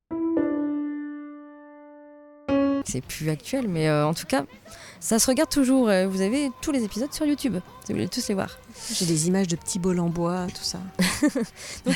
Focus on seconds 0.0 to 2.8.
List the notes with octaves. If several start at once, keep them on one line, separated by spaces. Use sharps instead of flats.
E4
D4
C#4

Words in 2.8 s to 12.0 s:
que c'est plus actuel, mais euh, en tout cas, ça se regarde toujours. Vous avez tous les épisodes sur YouTube, si vous voulez tous les voir. J'ai des images de petits bols en bois, tout ça. Donc